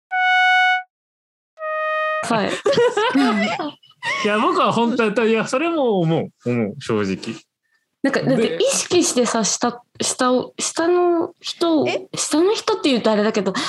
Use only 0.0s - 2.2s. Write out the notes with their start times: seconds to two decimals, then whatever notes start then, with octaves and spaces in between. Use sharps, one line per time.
0.13 F#5
1.60 D#5